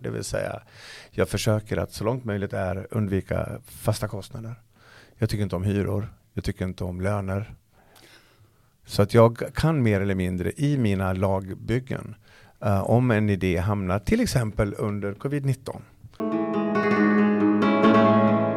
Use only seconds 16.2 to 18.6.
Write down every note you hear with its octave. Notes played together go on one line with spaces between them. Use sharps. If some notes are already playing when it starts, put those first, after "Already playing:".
Already playing: G#2 A3
E3
G#3
G#3 F#4
G#4
D4 F#4
G#2
G#3
G#2
G#3 C#4 E4
A2 A3 C#4
A3 C#4
G#3
E3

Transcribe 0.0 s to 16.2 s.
Det vill säga, jag försöker att så långt möjligt är undvika fasta kostnader. Jag tycker inte om hyror. Jag tycker inte om löner. Så att jag kan mer eller mindre i mina lagbyggen uh, om en idé hamnar till exempel under covid-19